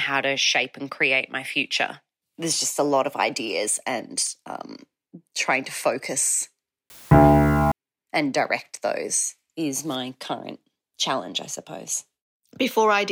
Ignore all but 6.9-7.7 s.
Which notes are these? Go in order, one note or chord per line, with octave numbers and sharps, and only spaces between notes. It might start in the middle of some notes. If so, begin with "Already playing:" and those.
D2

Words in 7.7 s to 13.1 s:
and direct those is my current challenge, I suppose. Before I'd